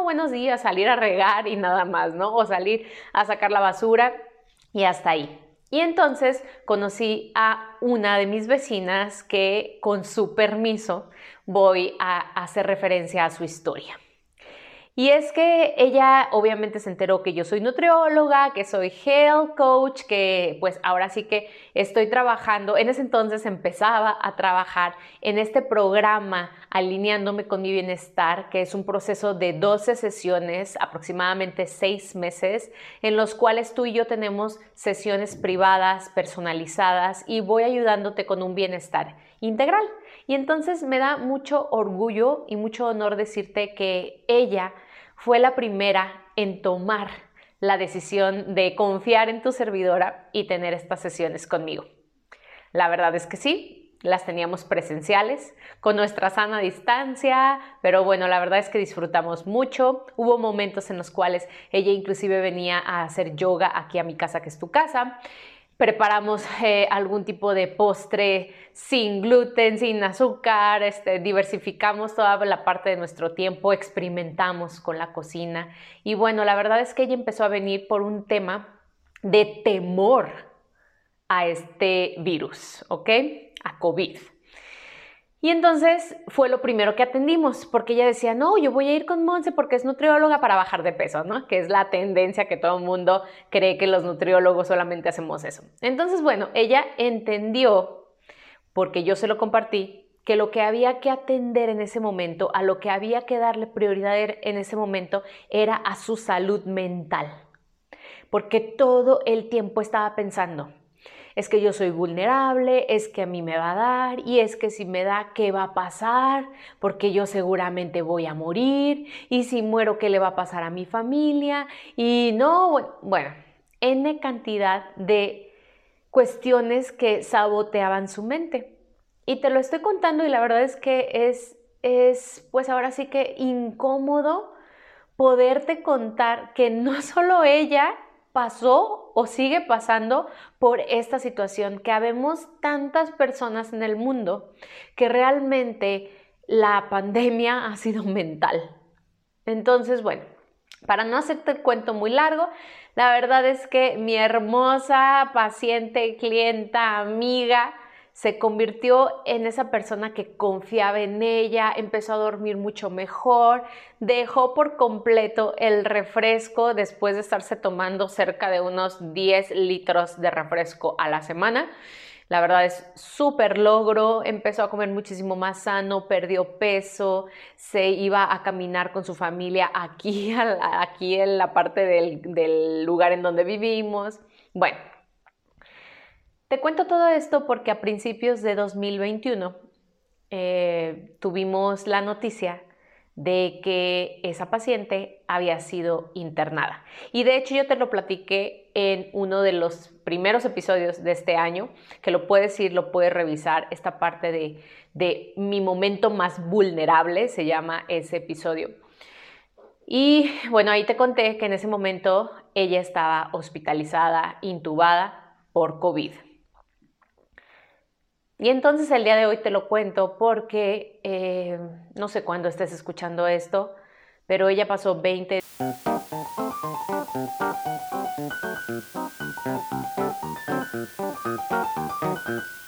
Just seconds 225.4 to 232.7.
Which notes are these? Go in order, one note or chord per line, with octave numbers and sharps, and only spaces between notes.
C3 F#5
G3 A#3 D#4 G5
D#3 A5
A#5
A3 C4 C6
D6
D#3 C6
A5
A#5
G3 D4
A5
C3 G5
G5
G3 D4 G4 A#4 F#5
G5
D#3 F#5
F#5
G3 C4 F#4 G5
F#5
D3
F#6
F#3 A3 G6
F#6
A#2
F#3 C4 D#4
D2 F#6
A#5
C3 G3
A5
C2 G5
G5
C3 G3 D4 A4 F#5
G5
D#2 A#5
A6
D3 F#3 C4 G6
F#6
A#2
G3 D4
D6
A#2 D#6
G5
F#3 A#3 F#4 A#4 G5
A5
D#2 G5
D6
D#3 F#3 D#6
F#6
A#2 G6
F#6